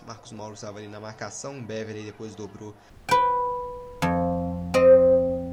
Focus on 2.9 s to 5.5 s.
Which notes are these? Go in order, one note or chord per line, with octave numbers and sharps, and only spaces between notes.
B4 G5
F2
C4 D#5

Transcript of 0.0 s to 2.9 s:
Marcos Mauro estava ali na marcação. Beverly depois dobrou